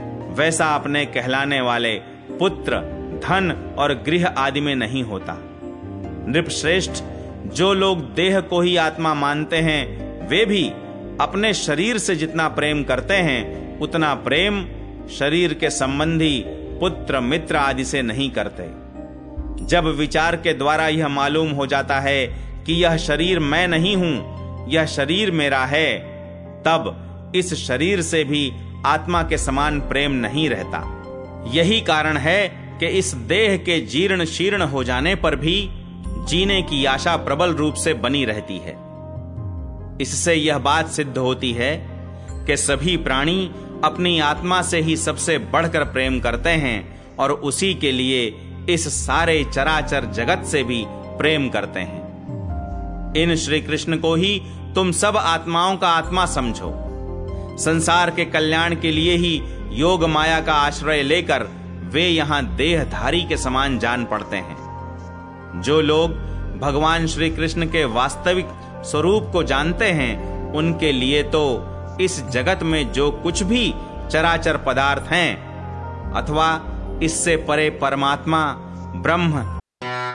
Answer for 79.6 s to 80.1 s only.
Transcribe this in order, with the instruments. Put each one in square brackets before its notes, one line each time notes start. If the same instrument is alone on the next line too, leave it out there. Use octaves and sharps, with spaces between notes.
[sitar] B2